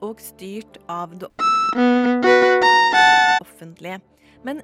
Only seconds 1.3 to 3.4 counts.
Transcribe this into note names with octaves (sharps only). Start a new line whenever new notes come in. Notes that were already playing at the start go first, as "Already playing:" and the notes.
E6
B3
F#4 B4
A#5
F#5 A5